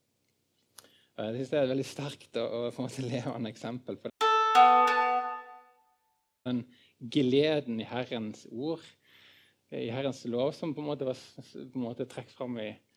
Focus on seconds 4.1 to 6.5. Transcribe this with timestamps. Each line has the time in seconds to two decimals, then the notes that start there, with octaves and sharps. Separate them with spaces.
4.21 A4
4.55 B3
4.87 B3 A5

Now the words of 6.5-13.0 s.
den gleden i Herrens ord, i Herrens lov, som på en måte var på en måte trukket fram i,